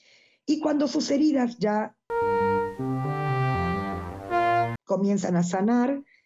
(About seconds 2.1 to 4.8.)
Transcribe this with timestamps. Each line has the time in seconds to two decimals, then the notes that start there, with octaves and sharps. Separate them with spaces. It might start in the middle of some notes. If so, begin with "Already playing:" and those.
Already playing: A#4
2.22 G2
2.40 G2
2.78 C3 G4
3.04 D3
3.29 C3
3.55 F2
3.73 G2
3.92 F2
4.11 G2
4.30 A#2 F4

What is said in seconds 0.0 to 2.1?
Y cuando sus heridas ya